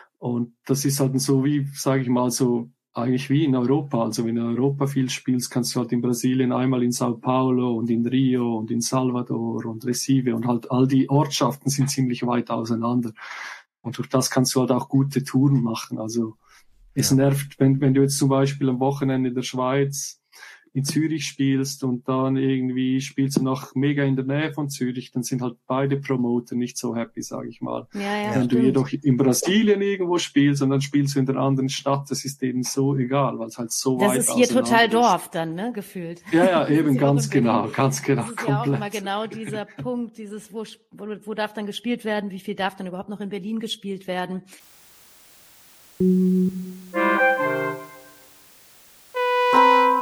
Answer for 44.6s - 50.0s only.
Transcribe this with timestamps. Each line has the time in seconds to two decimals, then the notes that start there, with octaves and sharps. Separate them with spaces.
46.00 F#3
46.95 G3 G#3 E4 F4 G4 C5
47.19 C5 G5
47.38 C3 D#3 D4 C5
49.16 B4
49.53 C4 A#5 B5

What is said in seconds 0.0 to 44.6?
Und das ist halt so wie, sage ich mal, so eigentlich wie in Europa. Also wenn du in Europa viel spielst, kannst du halt in Brasilien einmal in Sao Paulo und in Rio und in Salvador und Recife und halt all die Ortschaften sind ziemlich weit auseinander. Und durch das kannst du halt auch gute Touren machen. Also es ja. nervt, wenn, wenn du jetzt zum Beispiel am Wochenende in der Schweiz in Zürich spielst und dann irgendwie spielst du noch mega in der Nähe von Zürich, dann sind halt beide Promoter nicht so happy, sage ich mal. Ja, ja, Wenn stimmt. du jedoch in Brasilien irgendwo spielst und dann spielst du in der anderen Stadt, das ist denen so egal, weil es halt so das weit ist hier total ist. Dorf dann, ne, gefühlt. Ja, ja, eben ganz genau, ganz genau. Das ist komplett. ja auch immer genau dieser Punkt, dieses, wo, wo, wo darf dann gespielt werden, wie viel darf dann überhaupt noch in Berlin gespielt werden.